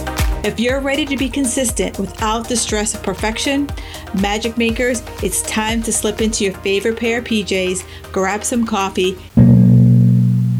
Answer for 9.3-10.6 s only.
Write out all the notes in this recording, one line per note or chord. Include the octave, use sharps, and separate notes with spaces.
B2 F#3 A#3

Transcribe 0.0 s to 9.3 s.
If you're ready to be consistent without the stress of perfection, magic makers, it's time to slip into your favorite pair of PJs, grab some coffee,